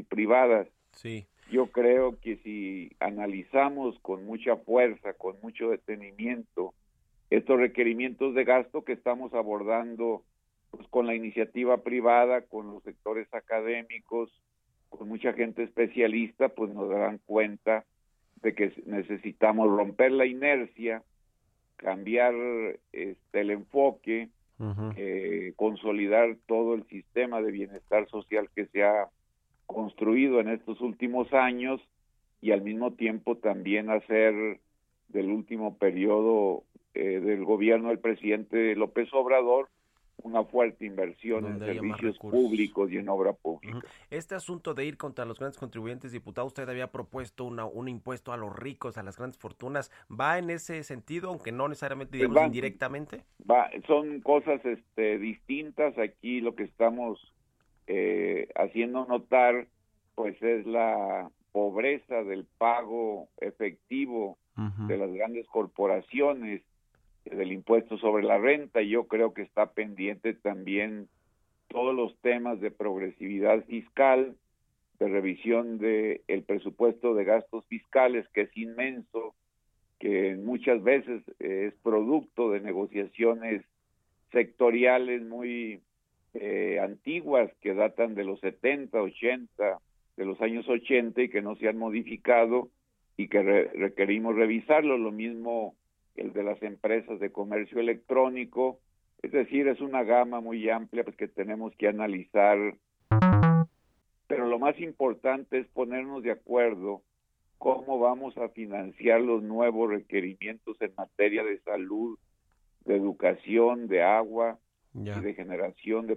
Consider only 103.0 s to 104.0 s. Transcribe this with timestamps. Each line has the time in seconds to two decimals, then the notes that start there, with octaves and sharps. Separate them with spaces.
103.11 A2
103.22 F#3
103.32 G#2
103.43 E3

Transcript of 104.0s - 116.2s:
pero lo más importante es ponernos de acuerdo cómo vamos a financiar los nuevos requerimientos en materia de salud, de educación, de agua y de generación de